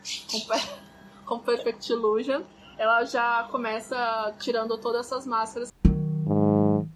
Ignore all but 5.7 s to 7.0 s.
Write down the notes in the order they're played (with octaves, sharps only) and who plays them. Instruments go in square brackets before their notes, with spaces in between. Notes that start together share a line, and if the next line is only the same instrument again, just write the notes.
[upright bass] D#3 F#3
[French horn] G#2